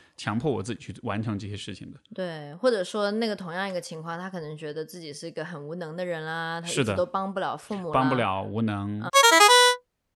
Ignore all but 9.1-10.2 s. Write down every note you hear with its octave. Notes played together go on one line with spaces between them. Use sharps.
C#5
A#4
E4
G#4
B4